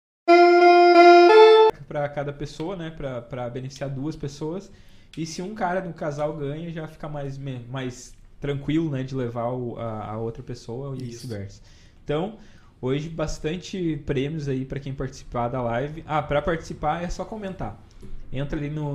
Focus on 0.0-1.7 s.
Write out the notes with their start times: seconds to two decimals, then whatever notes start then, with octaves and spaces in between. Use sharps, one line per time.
0.28 F4
0.61 F4
0.94 F4
1.29 A4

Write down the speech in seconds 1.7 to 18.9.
pra cada pessoa, né? Pra, pra beneficiar duas pessoas. E se um cara do casal ganha, já fica mais, mais tranquilo, né? De levar o- a, a outra pessoa e vice-versa. Então, hoje bastante prêmios aí pra quem participar da live. Ah, pra participar é só comentar. Entra ali no,